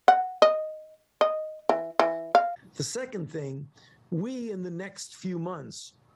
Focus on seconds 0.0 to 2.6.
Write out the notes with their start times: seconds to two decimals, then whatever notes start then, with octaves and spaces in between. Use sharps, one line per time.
0.08 F#5
0.42 D#5
1.21 D#5
1.69 E3
1.99 E3
2.35 F5